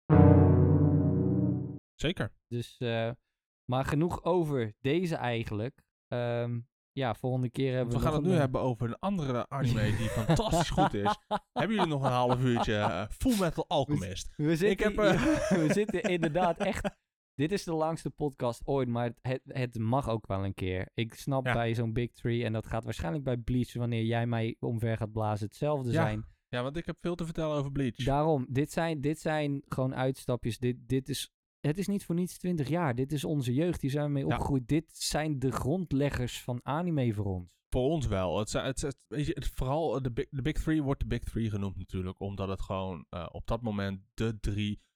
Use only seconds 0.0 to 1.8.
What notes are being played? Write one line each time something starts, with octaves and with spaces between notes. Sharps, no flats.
F#2 B2 D3 D#3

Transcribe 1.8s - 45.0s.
Zeker. Dus, eh, maar genoeg over deze eigenlijk. Ehm, ja, volgende keer hebben We we, gaan het nu een- hebben over een andere anime die fantastisch goed is. Hebben jullie nog een half uurtje eh, Full Metal Alchemist? We zitten, Ik heb, eh, we zitten inderdaad echt... Dit is de langste podcast ooit, maar het, het, het mag ook wel een keer. Ik snap Ja. bij zo'n Big Tree, en dat gaat waarschijnlijk bij Bleach, wanneer jij mij omver gaat blazen, hetzelfde Ja. zijn. Ja, want ik heb veel te vertellen over Bleach. Daarom, dit zijn, dit zijn gewoon uitstapjes. Dit, dit is, het is niet voor niets 20 jaar. Dit is onze jeugd, die zijn we mee Ja. opgegroeid. Dit zijn de grondleggers van anime voor ons. Voor ons wel. Het, het, vooral de big, de big Three wordt de Big Three genoemd natuurlijk. Omdat het gewoon eh, op dat moment de drie